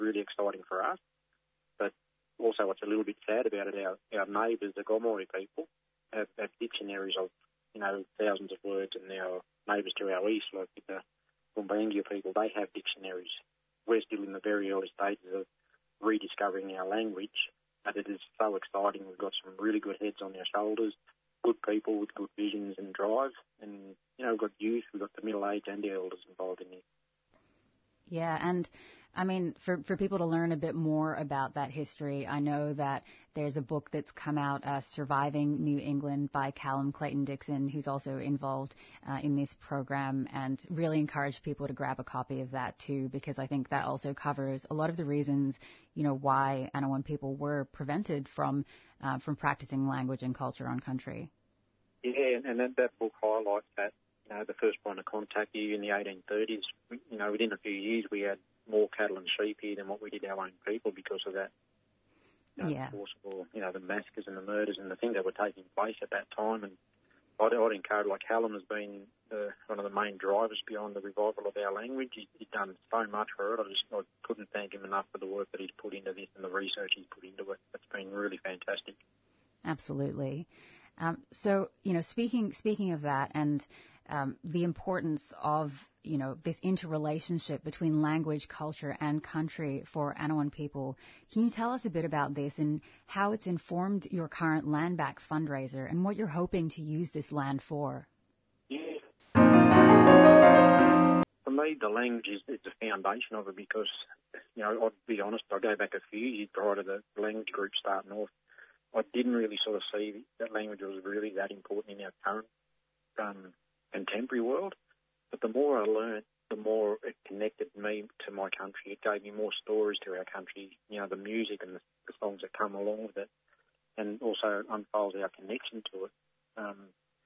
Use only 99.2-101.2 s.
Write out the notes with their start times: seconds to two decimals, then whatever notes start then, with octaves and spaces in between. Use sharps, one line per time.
99.35 A#2 F3 C4 D#4
99.53 F4
99.71 A#2 F3 C4 D#4 F#4
99.89 G#4
100.07 F3 C4 D#4 C#5
100.25 D#5
100.42 F3 C4 D#4 F5
100.55 C5
100.78 F3 C4 D#4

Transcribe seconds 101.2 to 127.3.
for me, the language is, is the foundation of it because, you know, I'll be honest, I go back a few years prior to the language group starting off. I didn't really sort of see that language was really that important in our current um, contemporary world. But the more I learned, the more it connected me to my country. It gave me more stories to our country, you know, the music and the, the songs that come along with it, and also unfolds our connection to it. Um,